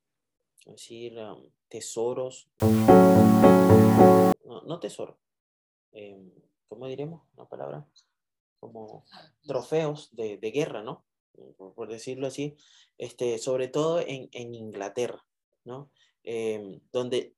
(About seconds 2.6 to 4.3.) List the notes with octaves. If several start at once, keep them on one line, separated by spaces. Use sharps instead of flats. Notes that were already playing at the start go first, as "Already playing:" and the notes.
A2
F#3 A3 C#4 F#4
A2
F#3 A3 C#4 F#4
A2
F#3 A3 C#4 F#4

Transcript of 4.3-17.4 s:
no, tesoros, eh, ¿cómo diremos una palabra? Como trofeos de, guerra, ¿no? Por, decirlo así, este, sobre todo en, Inglaterra, ¿no? Eh, donde